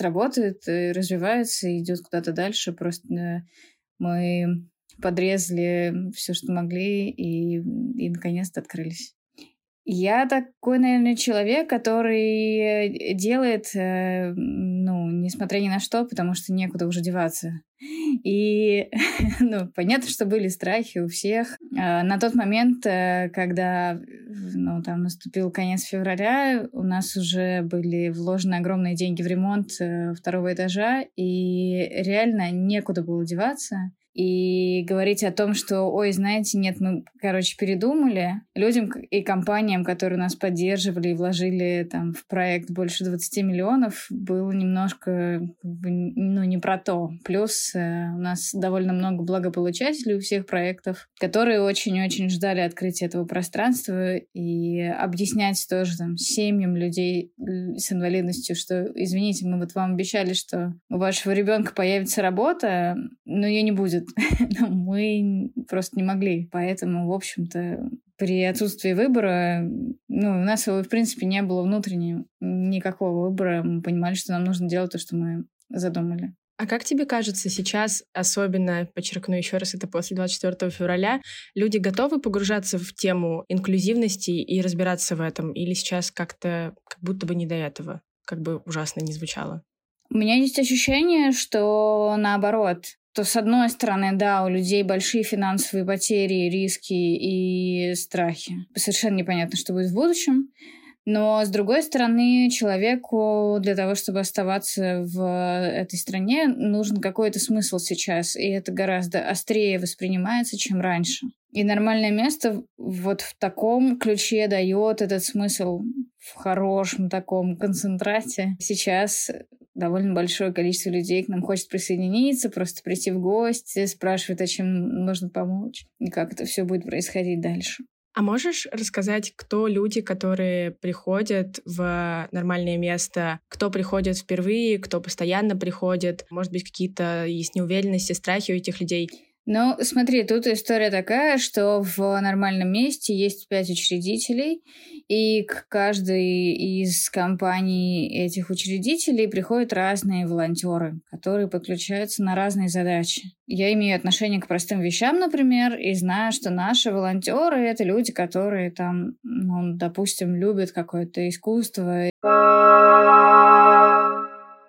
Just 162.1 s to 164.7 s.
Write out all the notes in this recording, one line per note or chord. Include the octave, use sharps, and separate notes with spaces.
G#3 C#4 E6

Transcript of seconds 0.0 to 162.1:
работает, и развивается, идет куда-то дальше. Просто э, мы подрезали все, что могли, и, и наконец-то открылись. Я такой, наверное, человек, который делает, э, ну, несмотря ни на что, потому что некуда уже деваться. И, ну, понятно, что были страхи у всех. А На тот момент, э, когда, ну, там наступил конец февраля, у нас уже были вложены огромные деньги в ремонт э, второго этажа, и реально некуда было деваться и говорить о том, что, ой, знаете, нет, мы, короче, передумали. Людям и компаниям, которые нас поддерживали и вложили там в проект больше 20 миллионов, было немножко, ну, не про то. Плюс э, у нас довольно много благополучателей у всех проектов, которые очень-очень ждали открытия этого пространства и объяснять тоже там семьям людей с инвалидностью, что, извините, мы вот вам обещали, что у вашего ребенка появится работа, но ее не будет будет. Но мы просто не могли. Поэтому, в общем-то, при отсутствии выбора, ну, у нас его, в принципе, не было внутреннего никакого выбора. Мы понимали, что нам нужно делать то, что мы задумали. А как тебе кажется, сейчас, особенно, подчеркну еще раз, это после 24 февраля, люди готовы погружаться в тему инклюзивности и разбираться в этом? Или сейчас как-то как будто бы не до этого? Как бы ужасно не звучало. У меня есть ощущение, что наоборот, то с одной стороны, да, у людей большие финансовые потери, риски и страхи. Совершенно непонятно, что будет в будущем. Но, с другой стороны, человеку для того, чтобы оставаться в этой стране, нужен какой-то смысл сейчас. И это гораздо острее воспринимается, чем раньше. И нормальное место вот в таком ключе дает этот смысл в хорошем таком концентрате. Сейчас довольно большое количество людей к нам хочет присоединиться, просто прийти в гости, спрашивают, о чем нужно помочь, и как это все будет происходить дальше. А можешь рассказать, кто люди, которые приходят в нормальное место, кто приходит впервые, кто постоянно приходит? Может быть, какие-то есть неуверенности, страхи у этих людей? Ну, смотри, тут история такая, что в нормальном месте есть пять учредителей, и к каждой из компаний этих учредителей приходят разные волонтеры, которые подключаются на разные задачи. Я имею отношение к простым вещам, например, и знаю, что наши волонтеры— это люди, которые там, ну, допустим, любят какое-то искусство,